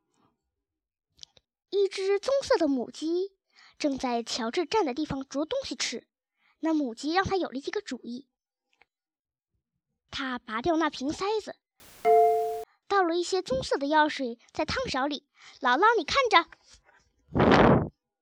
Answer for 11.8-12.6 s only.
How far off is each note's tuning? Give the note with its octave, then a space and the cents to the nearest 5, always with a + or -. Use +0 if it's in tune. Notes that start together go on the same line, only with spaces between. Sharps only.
A4 +5 F5 +0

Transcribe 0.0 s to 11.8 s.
一只棕色的母鸡正在乔治站的地方啄东西吃。那母鸡让他有了一个主意。他拔掉那瓶塞子，